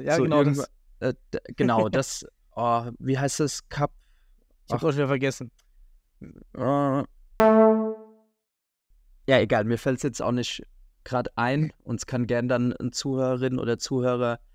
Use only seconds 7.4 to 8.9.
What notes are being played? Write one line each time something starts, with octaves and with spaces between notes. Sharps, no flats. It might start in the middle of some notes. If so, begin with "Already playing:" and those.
Already playing: A3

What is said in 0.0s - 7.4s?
Ja, so genau. Das, äh, genau, das, oh, wie heißt das? Cup? ich habe auch wieder vergessen. Ja,